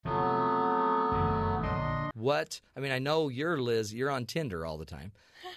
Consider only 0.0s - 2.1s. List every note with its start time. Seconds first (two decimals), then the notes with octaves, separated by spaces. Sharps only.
0.05 C3 F3 F#3 A3 B3
1.12 F1 F#2 D#3
1.63 A#1 D3 D4 D#5 C6